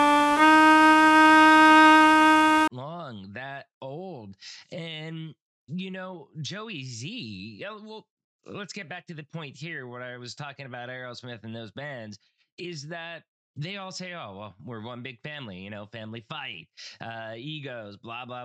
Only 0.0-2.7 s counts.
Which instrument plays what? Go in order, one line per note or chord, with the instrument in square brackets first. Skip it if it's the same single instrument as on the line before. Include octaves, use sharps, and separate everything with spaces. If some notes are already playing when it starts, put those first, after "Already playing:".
Already playing: [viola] D4
D#4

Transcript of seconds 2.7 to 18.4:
long, that old. And you know, Joey Z, well, let's get back to the point here what I was talking about Aerosmith and those bands is that they all say, "Oh, well, we're one big family, you know, family fight, uh, egos, blah blah